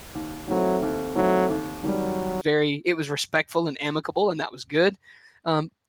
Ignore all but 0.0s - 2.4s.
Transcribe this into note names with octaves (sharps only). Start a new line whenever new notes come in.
D#2
D#3 F#3 A3 C4 E4
D#2
D#3 F#3 A3 C4 E4
D#2
D#3 F#3 G3